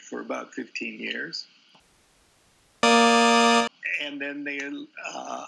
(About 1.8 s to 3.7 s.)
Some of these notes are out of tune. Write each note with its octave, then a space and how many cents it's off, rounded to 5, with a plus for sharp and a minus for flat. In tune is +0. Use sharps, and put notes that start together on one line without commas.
A#3 +0 D5 +0 D#6 +0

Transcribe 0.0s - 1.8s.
for about 15 years.